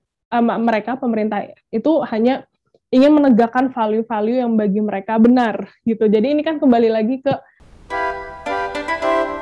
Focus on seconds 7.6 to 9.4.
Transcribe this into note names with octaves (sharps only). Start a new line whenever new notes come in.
E4 G4 B4 F5
D4 G4 B4 F5
D4
E4
D4 E4 G4 C5 E5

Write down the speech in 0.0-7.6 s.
uh, mereka pemerintah itu hanya ingin menegakkan value-value yang bagi mereka benar gitu. Jadi ini kan kembali lagi ke